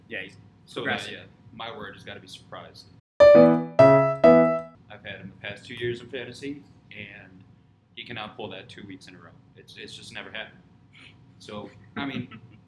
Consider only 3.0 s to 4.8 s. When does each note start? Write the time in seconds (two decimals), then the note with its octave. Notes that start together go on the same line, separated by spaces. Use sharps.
3.20 D5
3.34 E3 B3
3.79 C#3 E5
4.24 E3 B3 E5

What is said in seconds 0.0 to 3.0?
yeah, he's So Progressive. yeah, my word has got to be surprised.